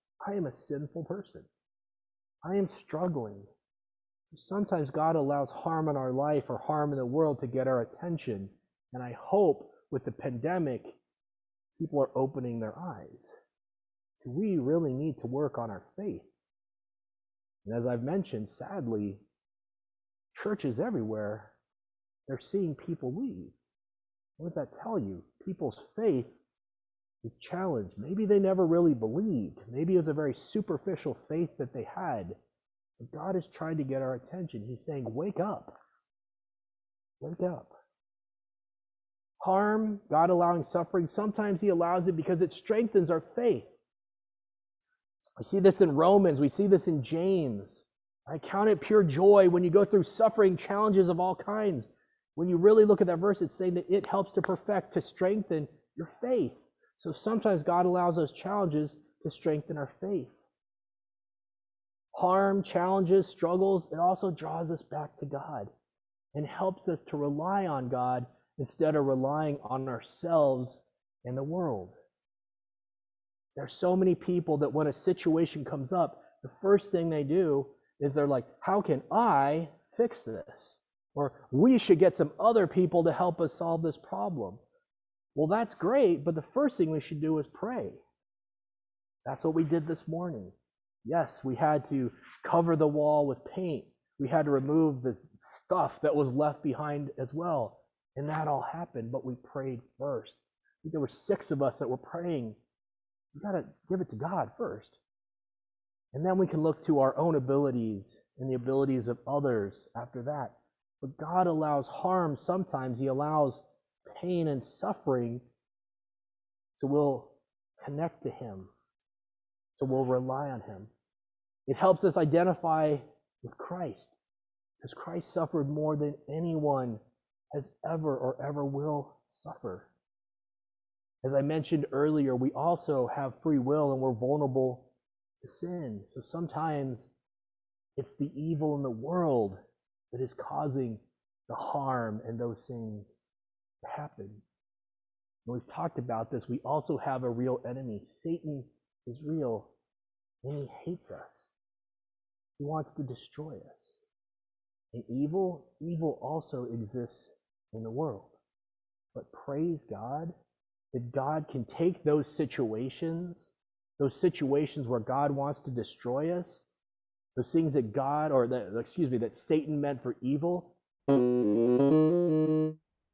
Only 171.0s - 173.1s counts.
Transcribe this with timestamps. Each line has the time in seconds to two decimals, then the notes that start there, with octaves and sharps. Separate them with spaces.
171.08 C#3
171.17 B2
171.43 G#2
171.55 A#2
171.67 B2
171.79 C#3
171.90 D#3
172.10 F3
172.28 D#3
172.47 D#3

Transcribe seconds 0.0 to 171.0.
I am a sinful person. I am struggling. Sometimes God allows harm in our life or harm in the world to get our attention. And I hope with the pandemic, people are opening their eyes. Do we really need to work on our faith. And as I've mentioned, sadly, churches everywhere, they're seeing people leave. What does that tell you? People's faith is challenged. Maybe they never really believed. Maybe it was a very superficial faith that they had. But God is trying to get our attention. He's saying, Wake up. Wake up. Harm, God allowing suffering, sometimes He allows it because it strengthens our faith. We see this in Romans, we see this in James. I count it pure joy when you go through suffering, challenges of all kinds. When you really look at that verse, it's saying that it helps to perfect, to strengthen your faith. So sometimes God allows those challenges to strengthen our faith. Harm, challenges, struggles, it also draws us back to God and helps us to rely on God instead of relying on ourselves and the world. There's so many people that when a situation comes up, the first thing they do is they're like, How can I fix this? Or we should get some other people to help us solve this problem. Well, that's great, but the first thing we should do is pray. That's what we did this morning. Yes, we had to cover the wall with paint. We had to remove the stuff that was left behind as well. And that all happened, but we prayed first. There were six of us that were praying. We got to give it to God first. And then we can look to our own abilities and the abilities of others after that. But God allows harm sometimes. He allows pain and suffering, so we'll connect to Him, so we'll rely on Him. It helps us identify with Christ, because Christ suffered more than anyone has ever or ever will suffer. As I mentioned earlier, we also have free will and we're vulnerable to sin. So sometimes it's the evil in the world that is causing the harm and those things happen. And we've talked about this. We also have a real enemy. Satan is real, and he hates us. He wants to destroy us. And evil, evil also exists in the world. But praise God that God can take those situations, those situations where God wants to destroy us, those things that God, or that, excuse me, that Satan meant for evil,